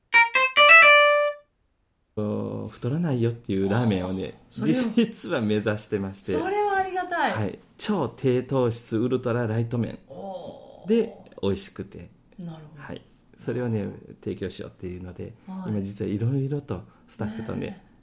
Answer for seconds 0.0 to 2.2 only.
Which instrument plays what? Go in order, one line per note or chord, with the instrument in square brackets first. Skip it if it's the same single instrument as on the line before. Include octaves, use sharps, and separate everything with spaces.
[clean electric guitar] A#4
C5
D5
E5
D5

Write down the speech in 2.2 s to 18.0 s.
太らないよっていうラーメンをね実は目指してまして。それはありがたい、はい、超低糖質ウルトラライト麺。で美味しくて。なるほど、はい、それをね提供しようっていうので、はい、今実はいろいろとスタッフとね、